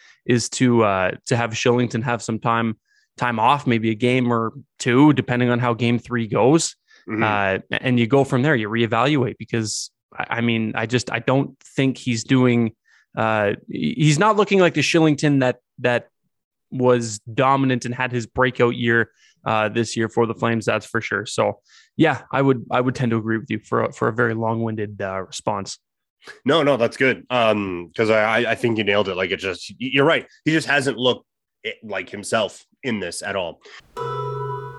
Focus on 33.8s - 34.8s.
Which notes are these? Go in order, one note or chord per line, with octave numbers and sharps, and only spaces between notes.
C3 F#4 G#4 A#4 B4 B5 E6